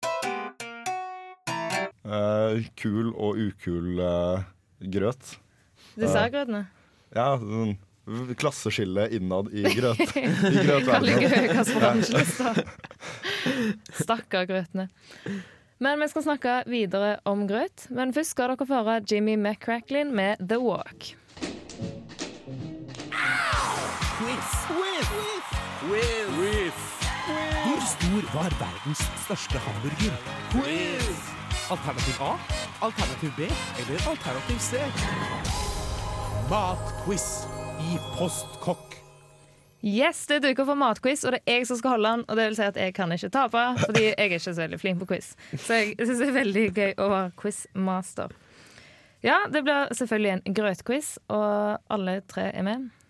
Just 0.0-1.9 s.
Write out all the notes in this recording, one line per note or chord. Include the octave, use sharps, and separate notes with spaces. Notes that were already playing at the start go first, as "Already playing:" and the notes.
B4 C5 E5
G#3 A#3 B3 G4
A#3
F#4
E3 A3 A#5
F#3 G3 E4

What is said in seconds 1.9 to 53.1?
Eh, kul og ukul eh, grøt. Dessertgrøtene. Ja, sånn klasseskille innad i grøt. I grøtverdenen. Stakkar grøtene. Men vi skal snakke videre om grøt. Men først skal dere få høre Jimmy McCracklin med The Walk. Hvor stor var verdens største hamburger? Quiz! Alternativ A, alternativ B eller alternativ C? Matquiz i Postkokk. Yes, det er duka for matquiz, og det er jeg som skal holde den. Og det vil si at jeg kan ikke tape, fordi jeg er ikke så veldig flink på quiz. Så jeg syns det er veldig gøy å være quizmaster. Ja, det blir selvfølgelig en grøtquiz, og alle tre er med.